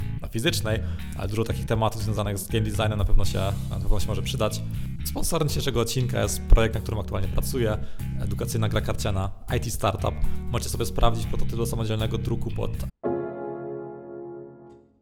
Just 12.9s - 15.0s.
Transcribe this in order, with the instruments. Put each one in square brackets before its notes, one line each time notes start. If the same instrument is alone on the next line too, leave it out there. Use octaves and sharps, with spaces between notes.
[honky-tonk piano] F1 C#3 F4 G#4 C#5 E5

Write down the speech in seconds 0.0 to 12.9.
o fizycznej, ale dużo takich tematów związanych z game designem na pewno się, na pewno się może przydać. Sponsorem dzisiejszego odcinka jest projekt, na którym aktualnie pracuję, edukacyjna gra karciana IT Startup. Możecie sobie sprawdzić prototyp samodzielnego druku pod